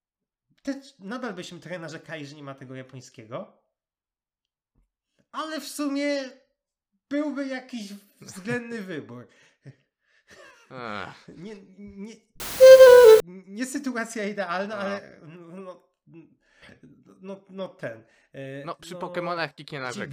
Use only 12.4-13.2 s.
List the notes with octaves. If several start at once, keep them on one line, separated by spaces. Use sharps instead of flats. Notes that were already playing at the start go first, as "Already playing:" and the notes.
C5
C5
B4
A4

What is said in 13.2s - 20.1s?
nie sytuacja idealna, A. ale no, no, no ten. e, No, przy Pokemonach nikt nie narzeka.